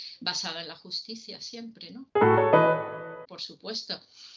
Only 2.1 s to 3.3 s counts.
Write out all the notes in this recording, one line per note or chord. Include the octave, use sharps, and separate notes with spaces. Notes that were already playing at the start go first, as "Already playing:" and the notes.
G#4
A2 F#4 A4
A4 C#5
E3 B4 D#5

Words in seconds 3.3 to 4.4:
Por supuesto.